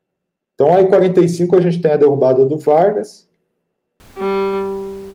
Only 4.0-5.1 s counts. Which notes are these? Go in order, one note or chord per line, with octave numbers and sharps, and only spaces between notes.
G3